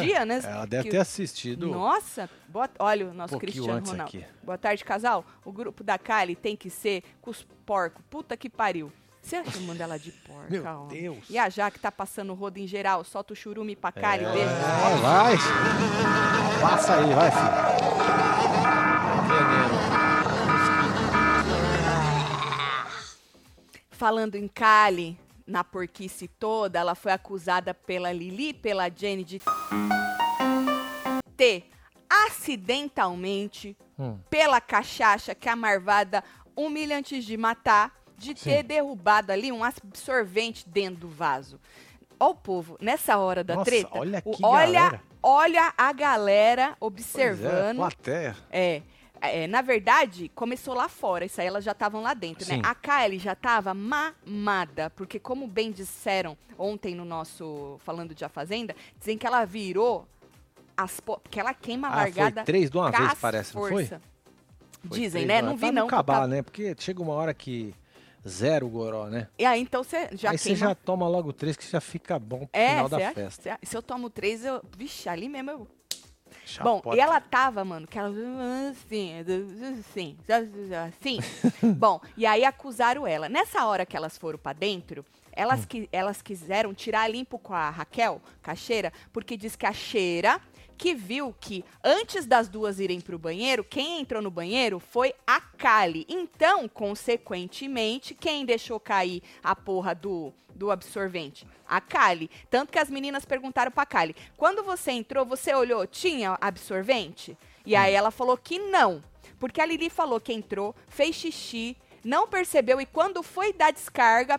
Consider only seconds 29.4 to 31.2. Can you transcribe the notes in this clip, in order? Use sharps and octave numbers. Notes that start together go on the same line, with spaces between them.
D#6
G#2
F#5
A#5
C4
D5
C4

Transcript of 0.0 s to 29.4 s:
dia, né? Ela deve que- ter assistido. nossa, boa, olha o nosso Um Cristiano Ronaldo. aqui. Boa tarde, casal. O grupo da Kali tem que ser com os porcos. Puta que pariu. Você chamando ela de porca, Meu homem? Deus. E a Jaque tá passando rodo em geral. Solta o churume pra Kali. Beijo. É, vai. Passa aí, vai, filho. Falando em Kali, na porquice toda, ela foi acusada pela Lili e pela Jenny de